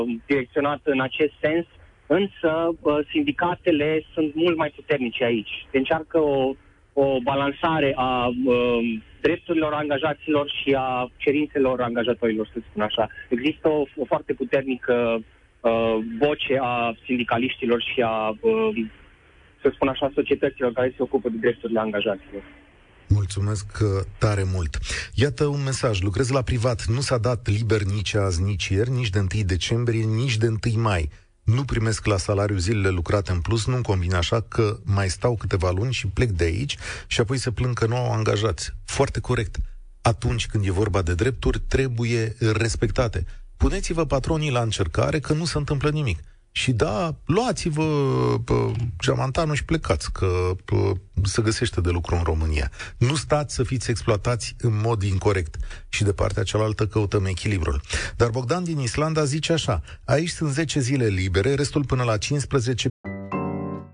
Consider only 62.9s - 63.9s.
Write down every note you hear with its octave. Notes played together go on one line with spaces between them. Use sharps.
G2 B6
F#2 D3 G3 A#3 C6 E7